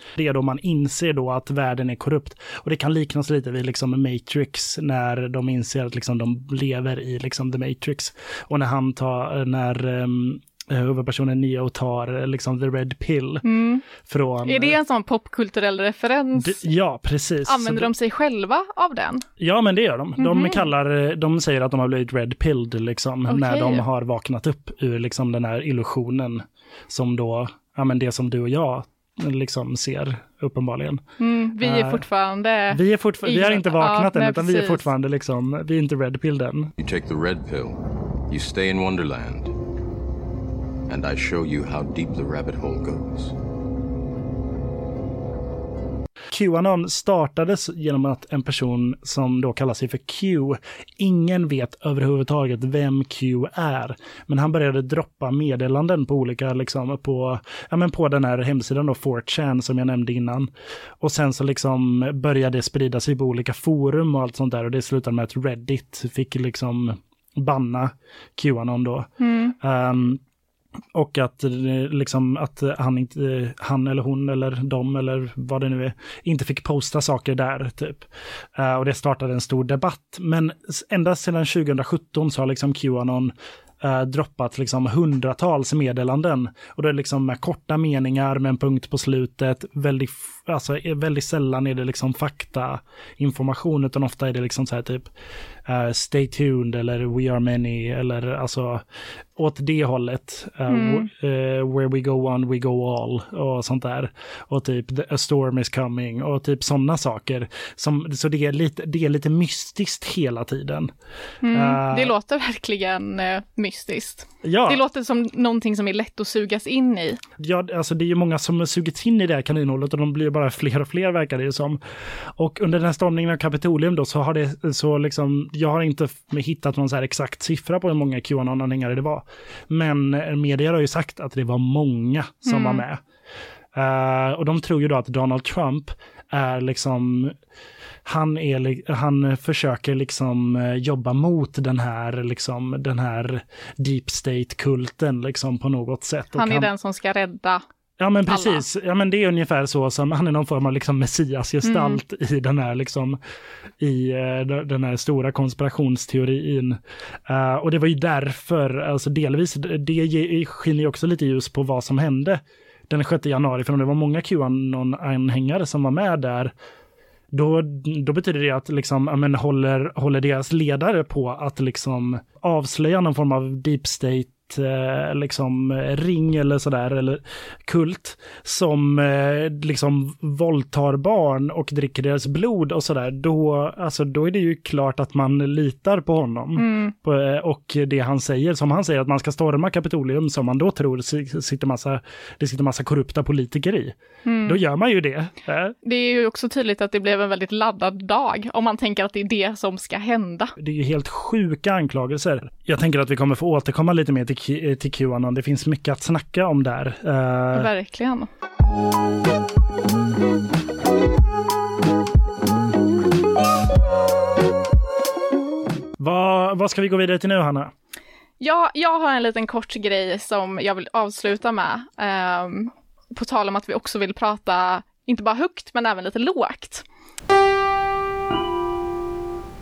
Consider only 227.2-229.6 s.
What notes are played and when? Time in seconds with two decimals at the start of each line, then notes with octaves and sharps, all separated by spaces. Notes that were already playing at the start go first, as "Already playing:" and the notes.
227.30 G4
228.31 F4 B5